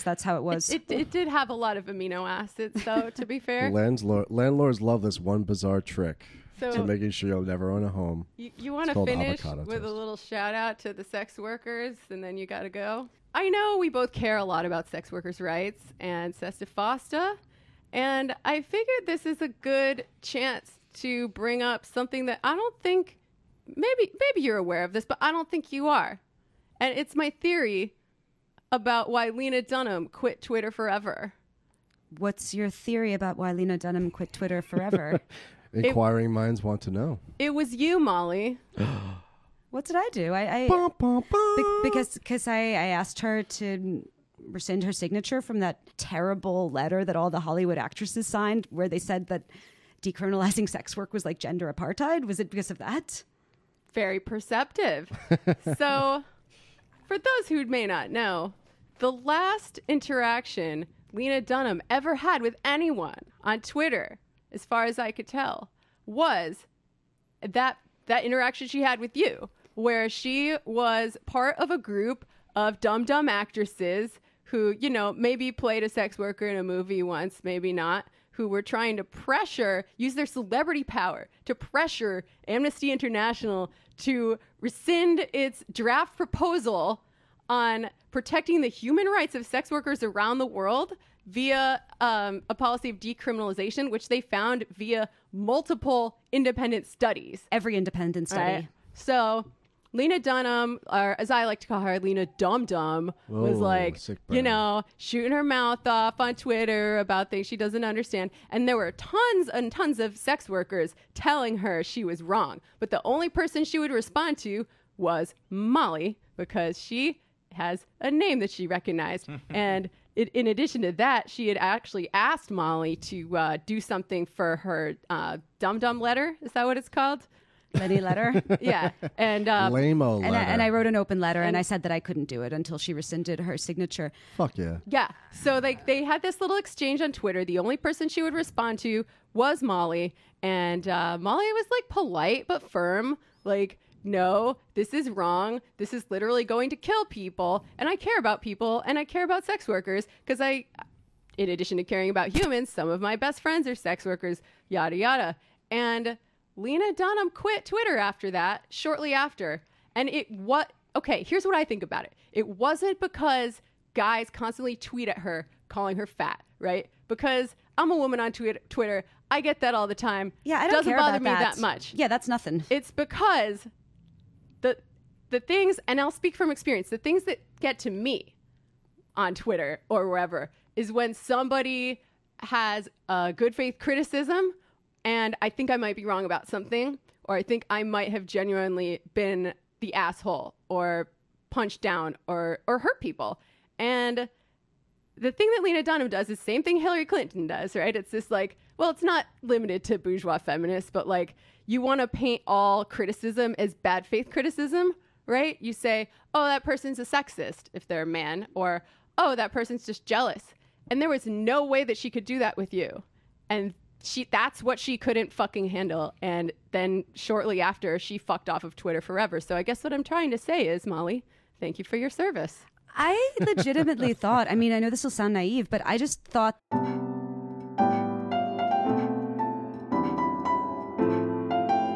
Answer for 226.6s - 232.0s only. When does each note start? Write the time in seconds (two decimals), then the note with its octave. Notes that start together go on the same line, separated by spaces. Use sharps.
226.71 C3 G3 B3 A5
227.78 A2 G3 B3 G5
228.31 F5
228.59 F5
228.71 G5
228.85 B2 A3 C4
229.39 A5
229.91 E2 D3 G3 C4 B5
230.18 B5
230.45 B5
230.98 A2 F3 A3 C4
231.51 F5
231.69 G5